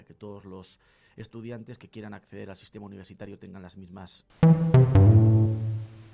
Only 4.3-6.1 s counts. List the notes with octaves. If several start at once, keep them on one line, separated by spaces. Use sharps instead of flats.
E3
C3
G2
A2